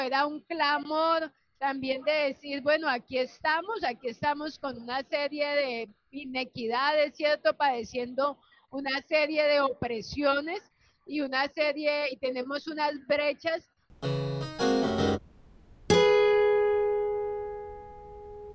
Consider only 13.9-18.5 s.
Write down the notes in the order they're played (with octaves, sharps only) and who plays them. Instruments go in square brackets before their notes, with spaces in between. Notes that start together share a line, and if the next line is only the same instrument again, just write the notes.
[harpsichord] C#3 E3
D#4
G#3 A#3 C4 F#4 A#4 G#5
F#2 A2 G3
C#2 F#2 D#3 G3 G#3
[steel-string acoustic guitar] G#4 B4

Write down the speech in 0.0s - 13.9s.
Era un clamor también de decir, bueno, aquí estamos, aquí estamos con una serie de inequidades, ¿cierto? Padeciendo una serie de opresiones y una serie, y tenemos unas brechas